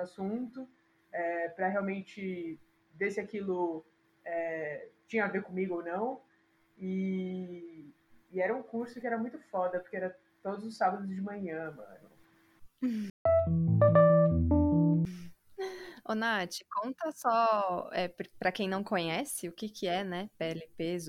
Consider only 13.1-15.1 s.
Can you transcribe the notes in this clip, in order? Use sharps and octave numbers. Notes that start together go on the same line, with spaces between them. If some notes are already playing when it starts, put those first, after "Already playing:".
F2 E5
E3
A2
D5
E3
D5
E3
E2
D4
E3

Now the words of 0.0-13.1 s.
assunto é, para realmente ver se aquilo é, tinha a ver comigo ou não. E e era um curso que era muito foda, porque era todos os sábados de manhã, mano.